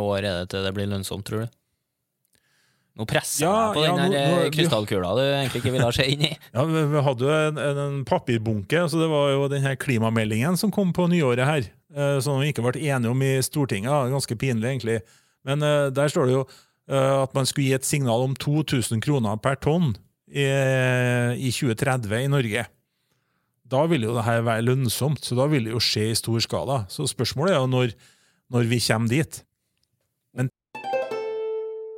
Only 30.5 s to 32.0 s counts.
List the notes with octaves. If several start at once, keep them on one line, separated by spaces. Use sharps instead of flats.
A5
G5
C5
E5
A4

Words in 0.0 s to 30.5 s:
år er det til det blir lønnsomt, tror du? Nå presser Ja, jeg på ja, den her eh, krystallkula du egentlig ikke ville se inn i. Ja, vi, vi hadde jo en, en, papirbunke, så det var jo den her klimameldingen som kom på nyåret her, eh, som vi ikke ble enige om i Stortinget. Ganske pinlig, egentlig. Men eh, der står det jo eh, at man skulle gi et signal om 2000 kroner per tonn i, i 2030 i Norge. Da vil jo det her være lønnsomt, så da vil det jo skje i stor skala. Så spørsmålet er jo når, når vi kommer dit. Men